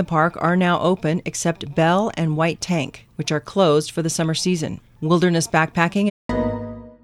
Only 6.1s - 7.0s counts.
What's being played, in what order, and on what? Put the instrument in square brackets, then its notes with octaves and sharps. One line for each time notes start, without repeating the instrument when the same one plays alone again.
[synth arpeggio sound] G#1 A#3 B3 D#5 A#5 B5